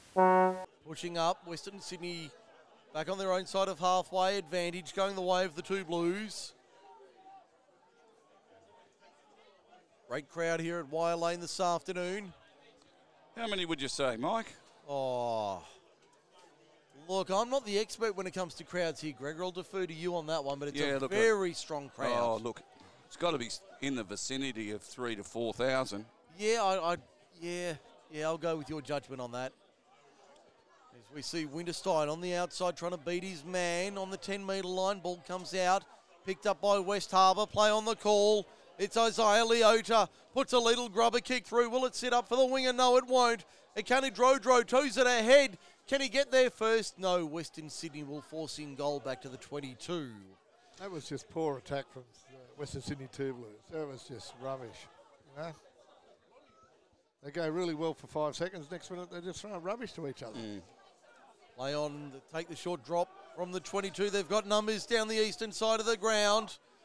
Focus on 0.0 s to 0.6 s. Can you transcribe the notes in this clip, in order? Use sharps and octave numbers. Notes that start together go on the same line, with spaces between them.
F#3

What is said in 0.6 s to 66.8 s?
pushing up. Western Sydney back on their own side of halfway. Advantage going the way of the two Blues. Great crowd here at Wire Lane this afternoon. How many would you say, Mike? Oh. Look, I'm not the expert when it comes to crowds here, Gregor. I'll defer to you on that one, but it's Yeah, a look, uh, very strong crowd. Oh, look, it's got to be in the vicinity of three to four thousand. Yeah, I, I, yeah, yeah. I'll go with your judgment on that. As we see Winterstein on the outside trying to beat his man on the 10 metre line. Ball comes out, picked up by West Harbour. Play on the call. It's Isaiah Leota. Puts a little grubber kick through. Will it sit up for the winger? No, it won't. Akani Drodro toes it ahead. Can he get there first? No. Western Sydney will force in goal back to the 22. That was just poor attack from Western Sydney Two Blues. That was just rubbish. You know? They go really well for five seconds. Next minute, they're just throw rubbish to each other. Mm. Play on, take the short drop from the 22. They've got numbers down the eastern side of the ground.